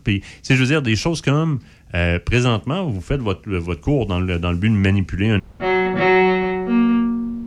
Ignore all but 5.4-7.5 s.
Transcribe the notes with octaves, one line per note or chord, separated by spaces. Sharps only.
F#3
F#3
A#3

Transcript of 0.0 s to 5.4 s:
Puis, je veux dire, des choses comme, euh, présentement, vous faites votre, votre cours dans le, dans le but de manipuler un